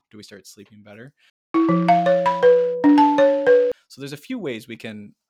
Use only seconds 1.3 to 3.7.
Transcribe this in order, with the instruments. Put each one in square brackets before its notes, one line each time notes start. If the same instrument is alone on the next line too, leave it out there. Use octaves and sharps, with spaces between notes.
[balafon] E4
F3
F5
C#5
B5
B4
D4
A5
C#5
B4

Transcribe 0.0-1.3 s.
Do we start sleeping better?